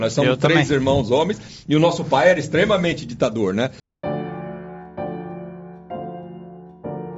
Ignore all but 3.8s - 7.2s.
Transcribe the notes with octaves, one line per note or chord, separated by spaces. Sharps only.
D2 D3 F3 D5 G5
D2 D3 F3 D5 G5
D2 D3 F3 C5 F5
D2 D3 F3 A#4 D5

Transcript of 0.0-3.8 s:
Sim. Nós somos eu três também. irmãos homens e o nosso pai era extremamente ditador, né?